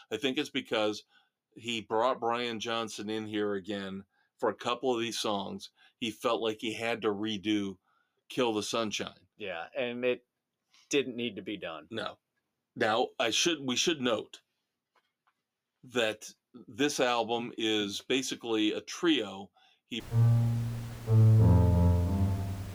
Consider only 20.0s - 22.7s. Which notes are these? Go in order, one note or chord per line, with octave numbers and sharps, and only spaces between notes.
A#2
A2
F2
F2
G2